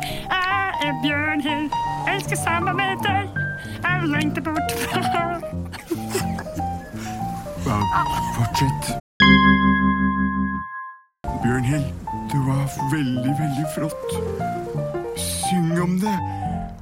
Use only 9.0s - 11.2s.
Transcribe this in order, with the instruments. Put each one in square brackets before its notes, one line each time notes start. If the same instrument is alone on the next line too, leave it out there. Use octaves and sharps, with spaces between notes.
[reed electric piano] D2 G3 C4 [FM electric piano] C6 G#6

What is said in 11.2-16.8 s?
Bjørnhild. Det var veldig, veldig flott. Syng om det.